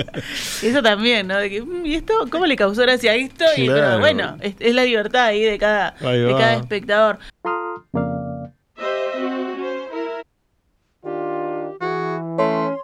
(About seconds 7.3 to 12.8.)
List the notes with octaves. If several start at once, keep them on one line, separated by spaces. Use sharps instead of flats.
F4 A4 A#5 C6 D#6 F6
F2 C#3 A#3 D5 F5
G4 C5 D#5 E5
C4 F#4
C#4 C5
E4 A#4
D#3 D4 F4 G4
E3 F#4 G#4
A3 C#4 C#5 C6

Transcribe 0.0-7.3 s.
eso también, ¿no? De que, "Mm, ¿y esto cómo le causó gracia a esto? Y, pero bueno, es, es la libertad ahí de cada, Ahí de cada espectador.